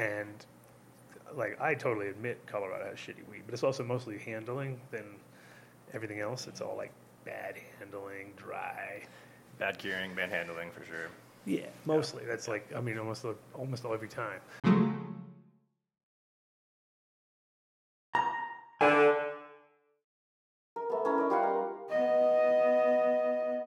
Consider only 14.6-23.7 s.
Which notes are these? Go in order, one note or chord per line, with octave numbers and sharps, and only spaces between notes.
C#3 F3 F#3 G#3 A3
A#5
D3 G#5
A#4
A3 B3
C#4 E4 A#4
D#4 D5
G3 F4 F5 F#5
A#4
B3 D#5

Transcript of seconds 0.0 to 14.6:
And like I totally admit Colorado has shitty weed, but it's also mostly handling than everything else. It's all like bad handling, dry. Bad curing, bad handling for sure. Yeah, mostly. That's like I mean almost almost all every time.